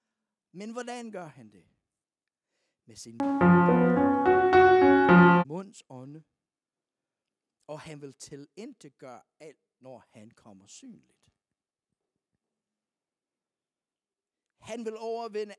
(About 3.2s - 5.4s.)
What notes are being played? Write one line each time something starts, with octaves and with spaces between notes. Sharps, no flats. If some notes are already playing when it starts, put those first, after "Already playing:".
Already playing: C#4
F3
B3
C#4
F#4
F#4
C#4
F3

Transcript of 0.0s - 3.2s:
Men hvordan gør han det? Med sin